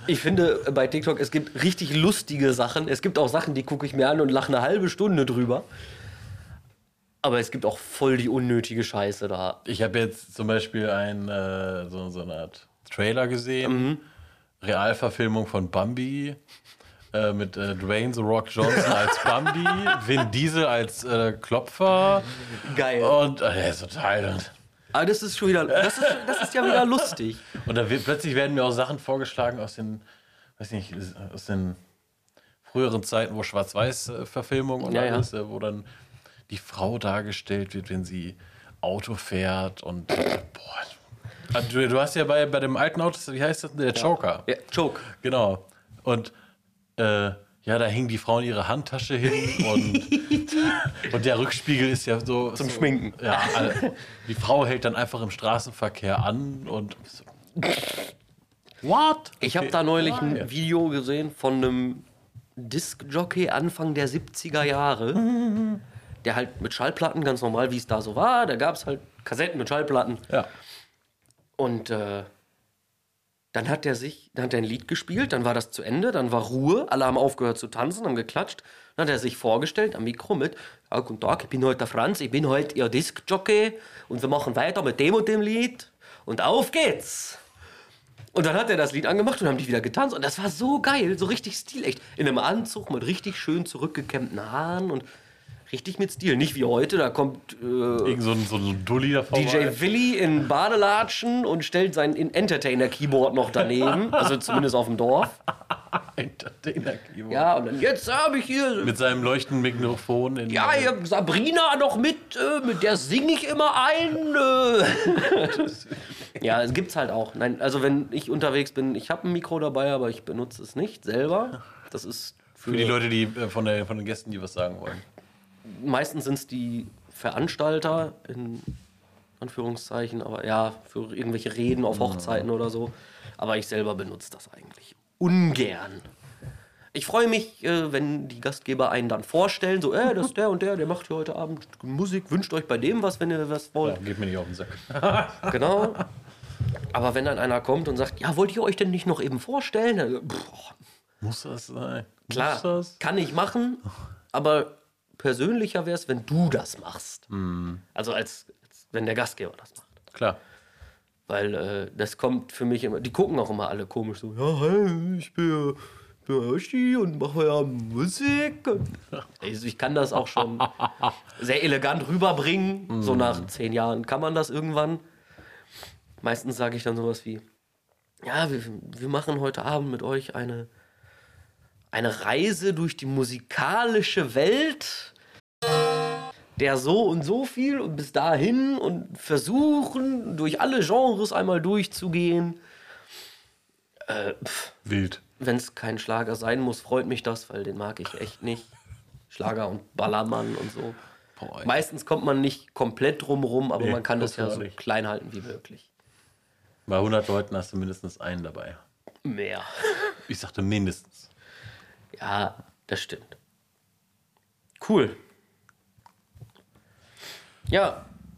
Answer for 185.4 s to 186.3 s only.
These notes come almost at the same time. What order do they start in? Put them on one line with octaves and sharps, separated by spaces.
A#3 D#3 C4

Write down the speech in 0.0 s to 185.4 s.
ich finde bei TikTok, es gibt richtig lustige Sachen. Es gibt auch Sachen, die gucke ich mir an und lache eine halbe Stunde drüber. Aber es gibt auch voll die unnötige Scheiße da. Ich habe jetzt zum Beispiel ein, äh, so, so eine Art Trailer gesehen. Mhm. Realverfilmung von Bambi. Äh, mit äh, Dwayne The Rock Johnson als Bambi, Vin Diesel als äh, Klopfer Geil. und äh, total. Aber das ist schon wieder, das ist, das ist ja wieder lustig. und da wird, plötzlich werden mir auch Sachen vorgeschlagen aus den, weiß nicht, aus den früheren Zeiten, wo Schwarz-Weiß-Verfilmung und Ja, ja. alles, äh, wo dann die Frau dargestellt wird, wenn sie Auto fährt und boah. Also Du, du hast ja bei, bei dem alten Auto, wie heißt das? Der Joker. Ja, Joke. Genau. Und äh, ja, da hing die Frau in ihre Handtasche hin und, und der Rückspiegel ist ja so. Zum so, Schminken. Ja, also, die Frau hält dann einfach im Straßenverkehr an und. So, What? Ich habe da neulich ein Video gesehen von einem Disc-Jockey Anfang der 70er Jahre, der halt mit Schallplatten, ganz normal, wie es da so war, da gab es halt Kassetten mit Schallplatten. Ja. Und äh, dann hat er sich, dann hat er ein Lied gespielt, dann war das zu Ende, dann war Ruhe, alle haben aufgehört zu tanzen, haben geklatscht. Dann hat er sich vorgestellt am Mikro mit, ja, guten Tag, ich bin heute der Franz, ich bin heute Ihr Disc-Jockey und wir machen weiter mit dem und dem Lied und auf geht's. Und dann hat er das Lied angemacht und haben die wieder getanzt und das war so geil, so richtig stilecht. In einem Anzug mit richtig schön zurückgekämmten Haaren und richtig mit Stil. Nicht wie heute, da kommt äh, Irgend so ein, so ein Dulli davor. DJ Willi in Badelatschen und stellt sein Entertainer-Keyboard noch daneben, also zumindest auf dem Dorf. Entertainer-Keyboard. Ja, und dann jetzt habe ich hier. Mit seinem leuchtenden Mikrofon. In, Ja, ich hab Sabrina noch mit, äh, mit der singe ich immer ein. Äh. ja, es gibt's halt auch. Nein, also wenn ich unterwegs bin, ich habe ein Mikro dabei, aber ich benutze es nicht selber. Das ist Für die Leute, die äh, von, der, von den Gästen, die was sagen wollen. Meistens sind es die Veranstalter, in Anführungszeichen, aber ja, für irgendwelche Reden auf Hochzeiten oder so. Aber ich selber benutze das eigentlich ungern. Ich freue mich, äh, wenn die Gastgeber einen dann vorstellen, so, äh, das ist der und der, der macht hier heute Abend Musik, wünscht euch bei dem was, wenn ihr was Ja, wollt. geht mir nicht auf den Sack. Genau. Aber wenn dann einer kommt und sagt, ja, wollt ihr euch denn nicht noch eben vorstellen? Dann, pff, Muss das sein? Klar, Muss das? kann ich machen, aber persönlicher wäre es, wenn du das machst. Also als, als wenn der Gastgeber das macht. Klar. Weil äh, das kommt für mich immer, die gucken auch immer alle komisch so, ja, hey, ich bin, bin Yoshi und mache ja Musik. Also ich kann das auch schon sehr elegant rüberbringen. So nach zehn Jahren kann man das irgendwann. Meistens sage ich dann sowas wie, ja, wir, wir machen heute Abend mit euch eine, eine Reise durch die musikalische Welt